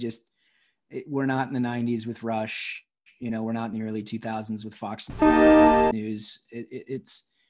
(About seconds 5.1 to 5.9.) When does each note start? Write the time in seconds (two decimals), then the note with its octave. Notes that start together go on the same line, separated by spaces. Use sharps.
5.22 A#3 D#4 G4 D#5 A5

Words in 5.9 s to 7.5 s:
News. It, it, it's